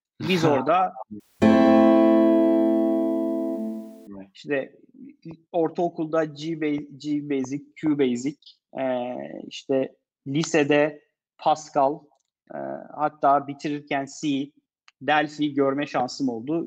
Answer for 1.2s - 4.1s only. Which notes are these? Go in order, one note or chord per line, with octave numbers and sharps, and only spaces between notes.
A3 C4 E4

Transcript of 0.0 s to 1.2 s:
Biz orada